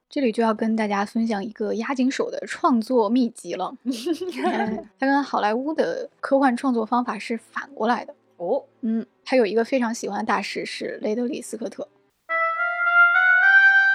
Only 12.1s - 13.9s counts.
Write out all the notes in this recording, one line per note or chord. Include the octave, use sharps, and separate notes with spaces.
E5
F5
F5
F#5
G5